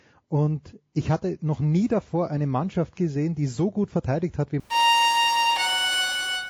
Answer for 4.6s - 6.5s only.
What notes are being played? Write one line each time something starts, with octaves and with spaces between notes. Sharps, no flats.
A#5
F#5